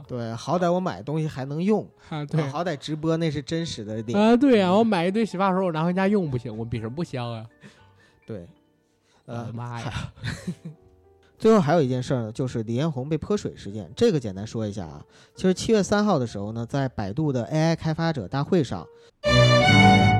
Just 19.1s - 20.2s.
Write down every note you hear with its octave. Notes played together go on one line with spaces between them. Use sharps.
B1 B2 D5
A1 G2 D3 F#5